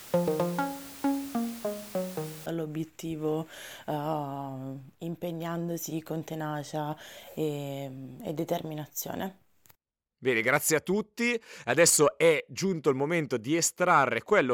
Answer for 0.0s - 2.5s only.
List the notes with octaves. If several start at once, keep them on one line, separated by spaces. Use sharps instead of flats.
F3
D#3
F3
C#4
C#4
A#3
G#3
F#3
D#3